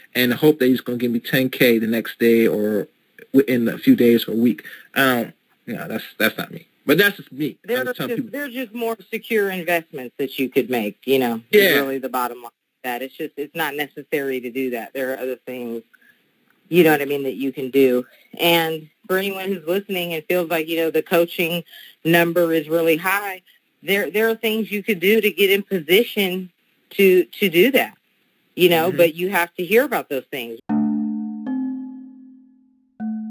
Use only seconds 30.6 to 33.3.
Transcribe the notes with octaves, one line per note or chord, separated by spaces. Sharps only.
A3 D4
C4
A3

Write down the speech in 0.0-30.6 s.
and hope that he's going to give me 10K the next day or within a few days or a week. Um, no, that's that's not me. But that's just me. They're just, they're just more secure investments that you could make. You know, yeah. really the bottom line. That it's just it's not necessary to do that. There are other things, you know what I mean, that you can do. And for anyone who's listening and feels like you know the coaching number is really high, there there are things you could do to get in position to to do that. You know, mm-hmm. but you have to hear about those things.